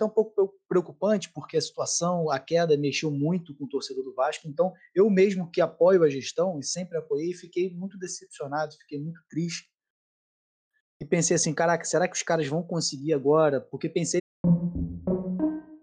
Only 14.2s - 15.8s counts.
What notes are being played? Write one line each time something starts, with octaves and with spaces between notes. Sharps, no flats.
F3
F2
F#3
D#4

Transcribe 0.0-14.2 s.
um pouco preocupante, porque a situação, a queda mexeu muito com o torcedor do Vasco. Então, eu mesmo que apoio a gestão e sempre apoiei, fiquei muito decepcionado, fiquei muito triste e pensei assim, caraca, será que os caras vão conseguir agora? Porque pensei